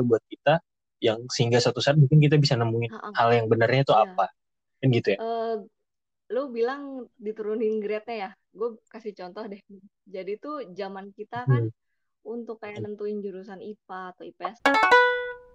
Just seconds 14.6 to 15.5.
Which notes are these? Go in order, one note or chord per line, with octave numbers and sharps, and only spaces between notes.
C#4
A4
F#4
B4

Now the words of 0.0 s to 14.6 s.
buat kita yang sehingga suatu saat mungkin kita bisa nemuin hmm. hal yang benarnya itu yeah. apa, kan gitu ya. Uh, lu bilang diturunin grade-nya ya, gue kasih contoh deh. Jadi tuh zaman kita kan hmm. untuk kayak nentuin jurusan IPA atau IPS